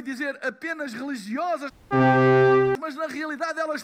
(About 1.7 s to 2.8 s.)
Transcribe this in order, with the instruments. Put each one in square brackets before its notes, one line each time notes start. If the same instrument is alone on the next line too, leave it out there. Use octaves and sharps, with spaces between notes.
[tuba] C3 [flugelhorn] G4